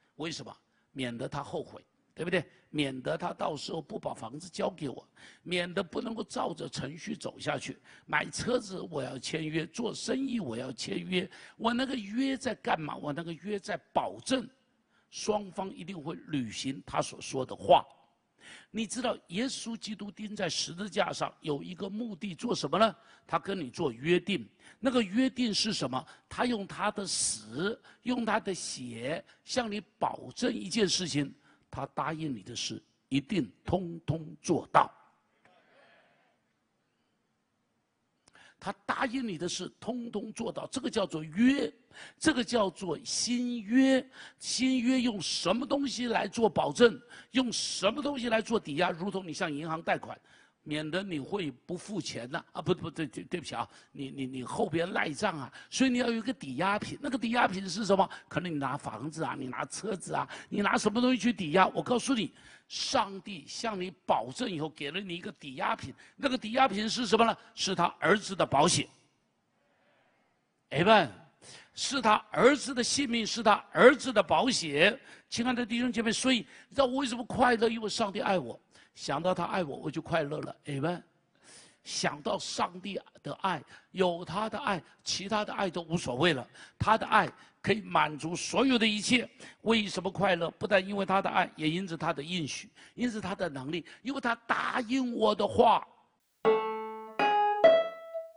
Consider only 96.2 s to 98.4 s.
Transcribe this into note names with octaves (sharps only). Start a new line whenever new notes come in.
A3
G#4
E5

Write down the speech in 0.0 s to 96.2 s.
为什么？免得他后悔。对不对？免得他到时候不把房子交给我，免得不能够照着程序走下去。买车子我要签约，做生意我要签约。我那个约在干嘛？我那个约在保证双方一定会履行他所说的话。你知道，耶稣基督钉在十字架上有一个目的，做什么呢？他跟你做约定。那个约定是什么？他用他的死，用他的血，向你保证一件事情。他答应你的事，一定通通做到。他答应你的事，通通做到。这个叫做约，这个叫做新约。新约用什么东西来做保证？用什么东西来做抵押？如同你向银行贷款。免得你会不付钱呐。啊不不对对对不起啊你你你后边赖账啊所以你要有一个抵押品。那个抵押品是什么？可能你拿房子啊你拿车子啊你拿什么东西去抵押？我告诉你上帝向你保证以后给了你一个抵押品。那个抵押品是什么呢？是他儿子的保险。哎们是他儿子的性命是他儿子的保险。亲爱的弟兄姐妹所以你知道我为什么快乐？因为上帝爱我。想到他爱我，我就快乐了。你们想到上帝的爱，有他的爱，其他的爱都无所谓了。他的爱可以满足所有的一切。为什么快乐？不但因为他的爱，也因着他的应许，因着他的能力，因为他答应我的话，